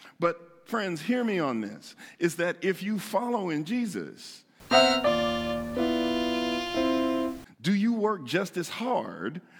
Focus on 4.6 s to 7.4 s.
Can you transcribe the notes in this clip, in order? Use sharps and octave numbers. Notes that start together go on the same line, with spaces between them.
B3 C4 E5 F#5 A#5 F6
D#2 F4 D5
B3 E4 F4
C4 E4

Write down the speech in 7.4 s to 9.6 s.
do you work just as hard